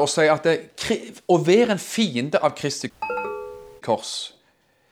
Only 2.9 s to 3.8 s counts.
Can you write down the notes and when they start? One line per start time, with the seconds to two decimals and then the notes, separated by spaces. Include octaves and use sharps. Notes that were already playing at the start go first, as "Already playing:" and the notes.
3.02 A5
3.10 B4
3.17 A5
3.24 G#4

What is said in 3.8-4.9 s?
kors